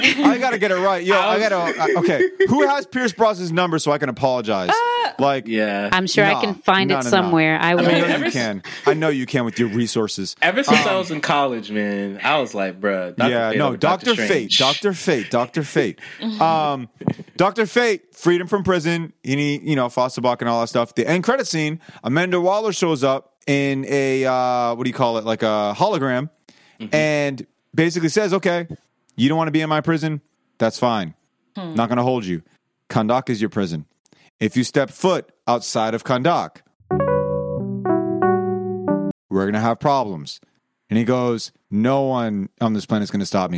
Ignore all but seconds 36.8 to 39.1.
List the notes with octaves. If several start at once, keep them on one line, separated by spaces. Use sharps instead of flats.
E2 D3 G3 F#4
C#5
B4
B2 G3
F#4
E4
A2 G3 F#4
E3 G3 D4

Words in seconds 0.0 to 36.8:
I gotta get it right. Yo, I gotta. uh, okay, who has Pierce Brosnan's number so I can apologize? Like, Yeah. I'm sure I can find no, it no, no. somewhere. I will. I mean, know ever you can. I know you can with your resources. Ever since I was in college, man, I was like, bruh. Dr. yeah, Fate no, Doctor Fate, Doctor Fate, Doctor Fate. Um, Doctor Fate, freedom from prison. You need, you know, Fosterbach and all that stuff. The end credit scene. Amanda Waller shows up in a uh, what do you call it? Like a hologram, mm-hmm. and basically says, "Okay, you don't want to be in my prison. That's fine. Hmm. Not going to hold you. Kahndaq is your prison. If you step foot outside of Kahndaq,